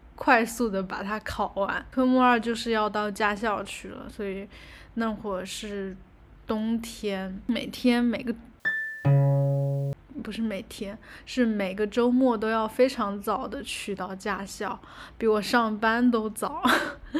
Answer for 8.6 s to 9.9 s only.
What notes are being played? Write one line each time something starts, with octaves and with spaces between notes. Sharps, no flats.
A6
C#3